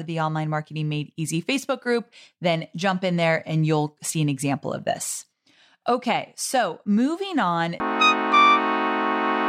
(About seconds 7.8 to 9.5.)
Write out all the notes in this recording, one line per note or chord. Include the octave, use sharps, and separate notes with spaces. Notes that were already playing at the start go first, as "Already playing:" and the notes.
Already playing: A3 C4 D#4 F#4
D#6
D6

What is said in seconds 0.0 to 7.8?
of the online marketing made easy Facebook group, then jump in there and you'll see an example of this. Okay. So moving on,